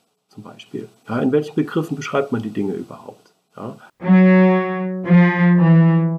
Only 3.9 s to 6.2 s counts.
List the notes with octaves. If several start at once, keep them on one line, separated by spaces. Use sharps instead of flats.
F#3
F3
E3